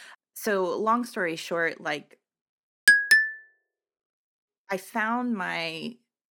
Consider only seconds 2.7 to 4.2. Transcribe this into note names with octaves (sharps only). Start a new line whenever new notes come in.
G#6
A6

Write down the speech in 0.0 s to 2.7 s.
So, long story short, like